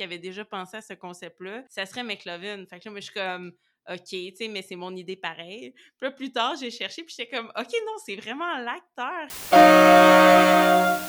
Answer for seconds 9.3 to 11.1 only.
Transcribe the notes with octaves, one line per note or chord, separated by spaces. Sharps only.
F#3 D#4 F5